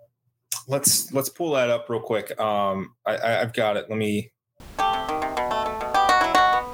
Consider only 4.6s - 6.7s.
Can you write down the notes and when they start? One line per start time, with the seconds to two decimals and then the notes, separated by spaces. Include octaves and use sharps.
4.79 A3 G4
4.93 C3
5.09 D#3
5.22 C3
5.37 B2
5.51 A3
5.66 A3
5.81 B2
5.94 B3 G4
6.09 B2 F#4
6.21 F#3 E4
6.35 B2 F#4
6.53 B3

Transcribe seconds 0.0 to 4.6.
let's let's pull that up real quick. Um, I, I, have got it. Let me.